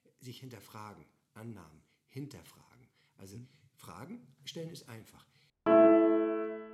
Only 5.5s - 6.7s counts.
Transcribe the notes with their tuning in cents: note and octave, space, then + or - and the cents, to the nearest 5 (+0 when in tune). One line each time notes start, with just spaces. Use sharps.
A3 -15 E4 +15